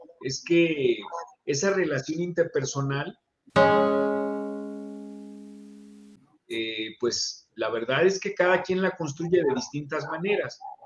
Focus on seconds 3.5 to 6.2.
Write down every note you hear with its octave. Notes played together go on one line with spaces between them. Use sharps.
G#3 C#4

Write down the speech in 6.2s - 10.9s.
eh, pues la verdad es que cada quien la construye de distintas maneras.